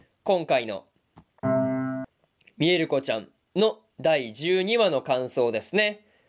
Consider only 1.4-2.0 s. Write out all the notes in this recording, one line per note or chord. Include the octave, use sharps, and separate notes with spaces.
C3